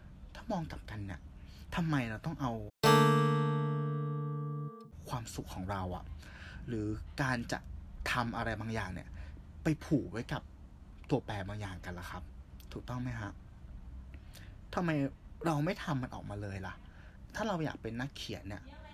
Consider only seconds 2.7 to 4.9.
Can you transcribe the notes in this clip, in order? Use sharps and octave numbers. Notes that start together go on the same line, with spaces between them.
D3 A3 A#3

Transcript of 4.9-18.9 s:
ความสุขของเราอะหรือการจะทำอะไรบางอย่างเนี่ยไปผูกไว้กับตัวแปรบางอย่างกันล่ะครับถูกต้องไหมฮะทำไมเราไม่ทำมันออกมาเลยล่ะถ้าเราอยากเป็นนักเขียนเนี่ย